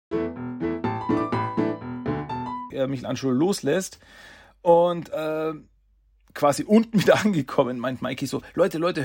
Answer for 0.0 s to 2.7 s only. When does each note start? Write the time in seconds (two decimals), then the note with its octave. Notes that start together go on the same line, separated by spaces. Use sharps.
0.11 E2 E3 A3 E4
0.36 E1
0.60 E2 E3 A3 E4
0.84 A1 A5
1.01 B5
1.09 A2 E3 A3 D4
1.17 D6
1.32 A1 B5
1.57 A2 E3 A3 D4
1.81 E1
2.06 D2 D3
2.29 E1 A5
2.46 B5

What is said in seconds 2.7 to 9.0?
er Michelangelo loslässt. Und äh, quasi unten wieder angekommen, meint Mikey so, Leute, Leute,